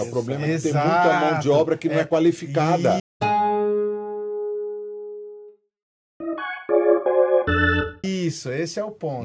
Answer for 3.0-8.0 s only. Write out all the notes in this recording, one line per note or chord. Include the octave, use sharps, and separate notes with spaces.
G#3 G#4
E4 D#5
F#5 G#5 C#6
F4 G#4 C#5 D5
F#4 C5 D5 G#5
F2 D4 A4 E6 F#6 A6